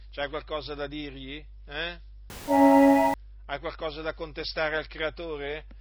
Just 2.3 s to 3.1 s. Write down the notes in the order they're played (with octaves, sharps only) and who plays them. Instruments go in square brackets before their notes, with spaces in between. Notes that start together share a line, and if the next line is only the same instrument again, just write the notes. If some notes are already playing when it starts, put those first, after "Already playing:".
[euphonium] C#4 [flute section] E5 G#5 A#5